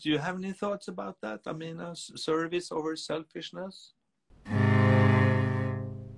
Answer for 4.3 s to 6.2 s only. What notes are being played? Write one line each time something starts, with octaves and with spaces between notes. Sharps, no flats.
G#2 C3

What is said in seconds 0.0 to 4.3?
Do you have any thoughts about that? I mean, uh, service over selfishness.